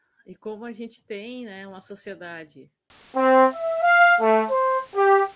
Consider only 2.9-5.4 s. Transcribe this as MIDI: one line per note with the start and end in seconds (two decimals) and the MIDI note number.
3.15 3.46 60
3.53 3.82 76
3.83 4.15 77
4.21 4.43 57
4.50 4.78 72
4.96 5.23 67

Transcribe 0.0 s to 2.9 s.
e como a gente tem né, uma sociedade